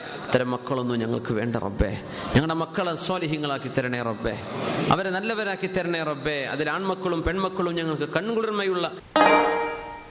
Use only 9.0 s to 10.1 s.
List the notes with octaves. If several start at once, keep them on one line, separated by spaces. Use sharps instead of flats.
D#4
G#4
A#4